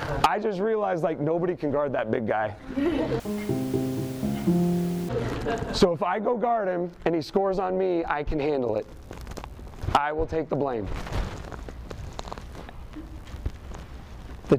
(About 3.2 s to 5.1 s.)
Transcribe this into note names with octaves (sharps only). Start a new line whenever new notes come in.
G#3
C3
C3
C3
C#2
F3